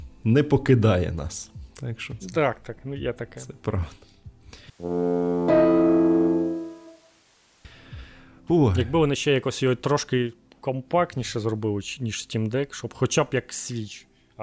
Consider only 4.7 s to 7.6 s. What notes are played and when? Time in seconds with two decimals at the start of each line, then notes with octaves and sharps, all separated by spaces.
4.81 F2
5.48 E4 D#5